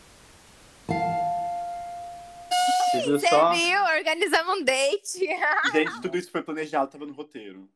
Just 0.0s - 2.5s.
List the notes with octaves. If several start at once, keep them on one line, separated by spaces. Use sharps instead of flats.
F5 A5